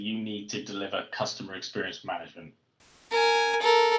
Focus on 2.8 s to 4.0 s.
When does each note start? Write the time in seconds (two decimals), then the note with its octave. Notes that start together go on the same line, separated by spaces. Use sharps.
3.11 A#4 G#5
3.61 A4 A#4